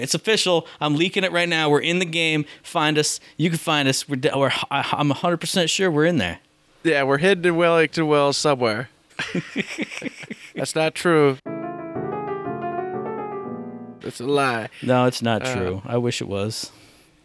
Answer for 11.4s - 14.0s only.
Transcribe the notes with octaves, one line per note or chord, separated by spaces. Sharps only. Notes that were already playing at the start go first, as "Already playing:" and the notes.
C#3 E3 A3 E4
F4
E4
C#3 E3 A3 F#4
G4
G#4
G4
C#3 F#3 A3 F4
F4
F4
F#4
C#3 F#3 A3 G4
A4
G#4
G4
A#2 F3 G#3 B3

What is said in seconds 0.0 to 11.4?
It's official. I'm leaking it right now. We're in the game. Find us. You can find us. We're, we're I'm 100 percent sure we're in there. Yeah, we're hidden in Wellington Wells somewhere. That's not true.